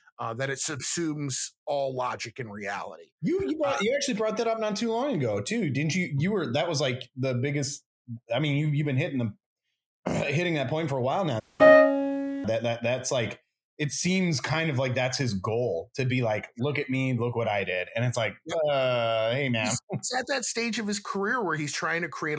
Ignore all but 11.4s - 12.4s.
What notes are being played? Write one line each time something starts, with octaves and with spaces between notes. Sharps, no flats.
C#4 D#5